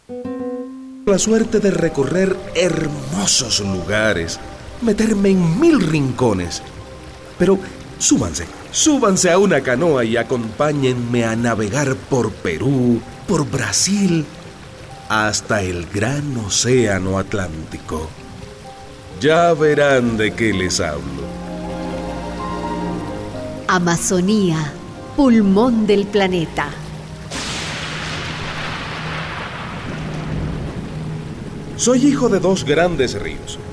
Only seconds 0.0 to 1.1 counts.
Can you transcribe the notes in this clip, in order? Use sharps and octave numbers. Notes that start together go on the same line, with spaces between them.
B3
B3 C4
B3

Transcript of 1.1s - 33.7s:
la suerte de recorrer hermosos lugares, meterme en mil rincones. Pero súbanse, súbanse a una canoa y acompáñenme a navegar por Perú, por Brasil, hasta el gran océano Atlántico. Ya verán de qué les hablo. Amazonía, pulmón del planeta. Soy hijo de dos grandes ríos,